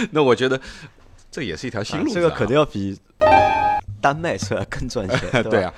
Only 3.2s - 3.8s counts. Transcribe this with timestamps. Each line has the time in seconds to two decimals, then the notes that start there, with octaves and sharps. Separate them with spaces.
3.21 D#5
3.26 A5
3.31 G5
3.37 G#5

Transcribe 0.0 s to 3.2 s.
那我觉得这也是一条新路。这个肯定要比